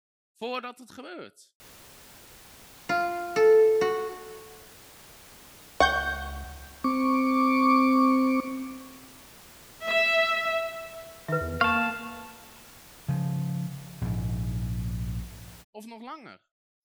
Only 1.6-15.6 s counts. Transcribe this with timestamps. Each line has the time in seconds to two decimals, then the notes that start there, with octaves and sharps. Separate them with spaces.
2.89 F4
3.36 A4
3.81 F#4
5.80 C#2 F#5 C#6 G6
6.84 C4 C#6 D6
9.85 E5
11.28 D#3 B4 E5
11.41 E2
11.61 A#3 F5 A5 C#6
11.75 A#3
13.08 C#3 F3
14.01 A#1 G#2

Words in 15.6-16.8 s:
Of nog langer.